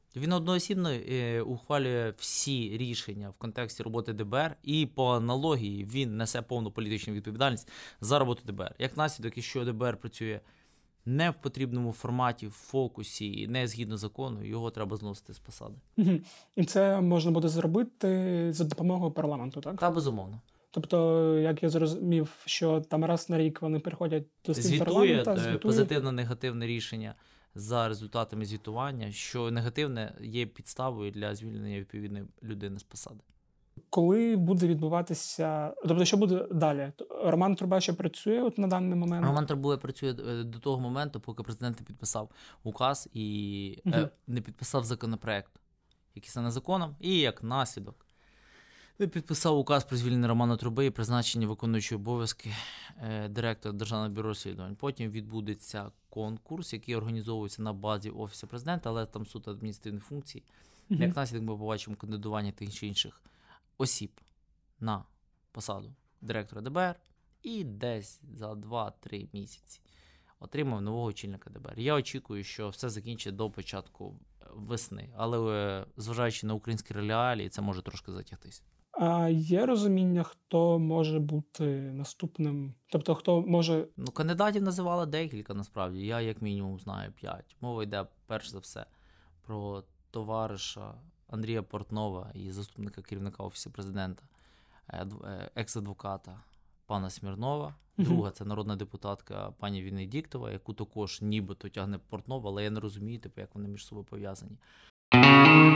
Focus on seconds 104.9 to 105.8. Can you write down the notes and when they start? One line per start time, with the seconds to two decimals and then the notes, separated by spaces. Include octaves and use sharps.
105.14 B2
105.23 C#3
105.45 D#3